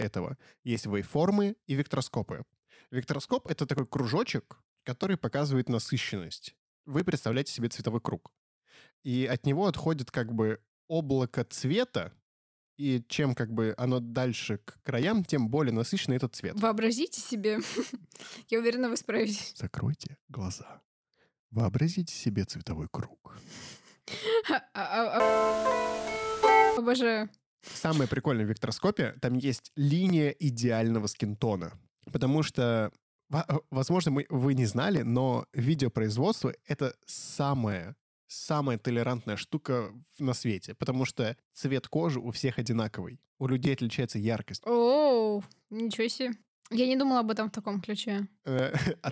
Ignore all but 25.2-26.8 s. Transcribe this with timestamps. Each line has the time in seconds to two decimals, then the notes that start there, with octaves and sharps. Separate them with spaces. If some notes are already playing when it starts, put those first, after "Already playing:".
Already playing: A3 D4 F4 A4 C5
25.65 C5
25.71 B4
26.07 A4
26.43 D4 G4 A4 C5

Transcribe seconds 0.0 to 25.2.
этого. Есть вейформы и вектороскопы. Вектороскоп— это такой кружочек, который показывает насыщенность. Вы представляете себе цветовой круг. И от него отходит как бы облако цвета, и чем как бы оно дальше к краям, тем более насыщенный этот цвет. Вообразите себе. Я уверена, вы справитесь. Закройте глаза. Вообразите себе цветовой круг. А- а-